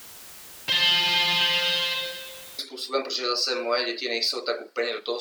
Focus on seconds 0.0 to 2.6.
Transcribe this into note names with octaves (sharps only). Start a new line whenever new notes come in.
C5 A5